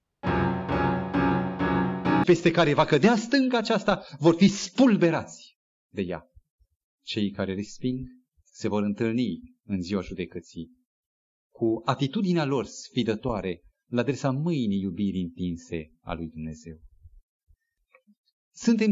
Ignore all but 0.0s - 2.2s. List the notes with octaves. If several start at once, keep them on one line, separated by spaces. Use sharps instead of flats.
C#2 C3 F#3 C#4
C#2 C3 F#3 C#4
C#2 C3 F#3 C#4
C#2 C3 F#3 C#4
C3 D#3 F#3 C#4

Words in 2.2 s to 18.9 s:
peste care va cădea stânga aceasta, vor fi spulberați de ea. Cei care resping se vor întâlni în ziua judecății cu atitudinea lor sfidătoare la adresa mâinii iubirii întinse a lui Dumnezeu. Suntem